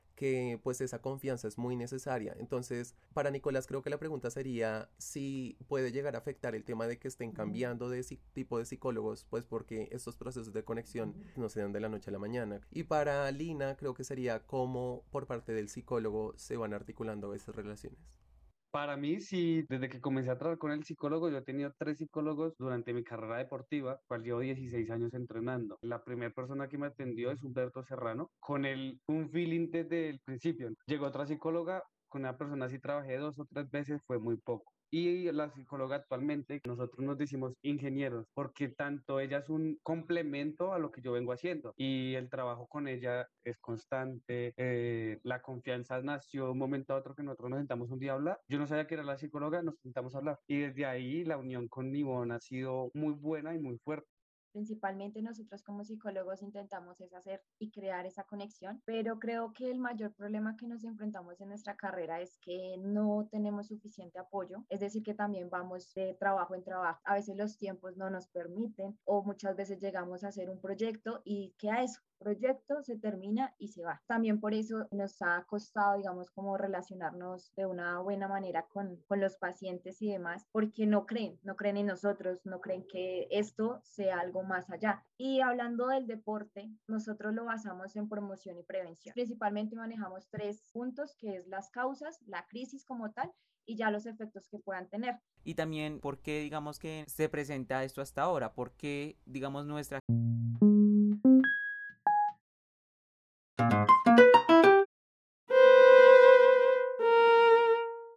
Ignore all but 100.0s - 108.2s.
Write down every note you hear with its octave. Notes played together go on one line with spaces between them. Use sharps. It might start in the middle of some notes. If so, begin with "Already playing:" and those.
A#2
G#3
C4
G#6
G#5
A#2
G#2
C6
A#3
B4
A#5
E4
G4
B4 C5
A#4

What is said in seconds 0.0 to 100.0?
que pues esa confianza es muy necesaria. Entonces, para Nicolás creo que la pregunta sería si puede llegar a afectar el tema de que estén cambiando de tipo de psicólogos, pues porque estos procesos de conexión no se dan de la noche a la mañana. Y para Lina creo que sería cómo por parte del psicólogo se van articulando esas relaciones. Para mí, sí, desde que comencé a trabajar con el psicólogo, yo he tenido tres psicólogos durante mi carrera deportiva, cual llevo 16 años entrenando. La primera persona que me atendió es Humberto Serrano, con él un feeling desde el principio. Llegó otra psicóloga, con una persona así trabajé dos o tres veces, fue muy poco y la psicóloga actualmente, nosotros nos decimos ingenieros, porque tanto ella es un complemento a lo que yo vengo haciendo y el trabajo con ella es constante, eh, la confianza nació de un momento a otro que nosotros nos sentamos un día a hablar, yo no sabía que era la psicóloga, nos sentamos a hablar y desde ahí la unión con Nivón ha sido muy buena y muy fuerte. Principalmente nosotros como psicólogos intentamos es hacer y crear esa conexión, pero creo que el mayor problema que nos enfrentamos en nuestra carrera es que no tenemos suficiente apoyo, es decir, que también vamos de trabajo en trabajo. A veces los tiempos no nos permiten o muchas veces llegamos a hacer un proyecto y queda eso, proyecto se termina y se va. También por eso nos ha costado, digamos, como relacionarnos de una buena manera con, con los pacientes y demás, porque no creen, no creen en nosotros, no creen que esto sea algo más allá. Y hablando del deporte, nosotros lo basamos en promoción y prevención. Principalmente manejamos tres puntos, que es las causas, la crisis como tal y ya los efectos que puedan tener. Y también por qué digamos que se presenta esto hasta ahora, por qué digamos nuestra